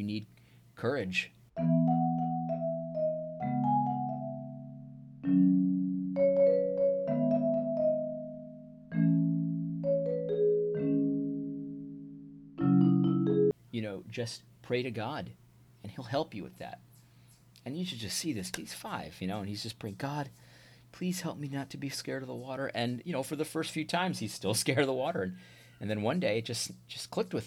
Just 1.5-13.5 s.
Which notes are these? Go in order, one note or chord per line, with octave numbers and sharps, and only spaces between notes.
E3 B3 E5
F#5
F#5
E5
D#5
C#3 G#3 B3 F#5
G#5
F#5
E5
D#3 F#3 C#4
C#5
C#5
B4
C#5
D#3 G#3 B3 E5
E5
E5
D#5
E3 A3 C#4
C#5
B4
G#4
D#3 G#3 C#4
C#3 F#3 C#4 E4
D#4
E4
G#4